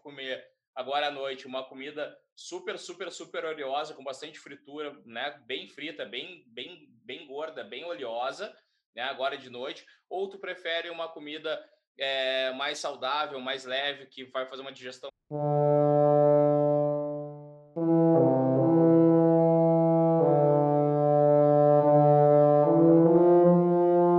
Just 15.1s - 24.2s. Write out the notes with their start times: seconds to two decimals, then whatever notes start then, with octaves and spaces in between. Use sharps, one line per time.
15.32 D3
17.77 E3
18.17 C3
18.58 E3
20.21 D3
21.83 D3
22.65 E3
23.05 F3
23.46 F3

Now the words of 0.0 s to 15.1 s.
comer agora à noite uma comida super, super, super oleosa, com bastante fritura, né? Bem frita, bem, bem, bem gorda, bem oleosa, né? Agora de noite, ou tu prefere uma comida é, mais saudável, mais leve, que vai fazer uma digestão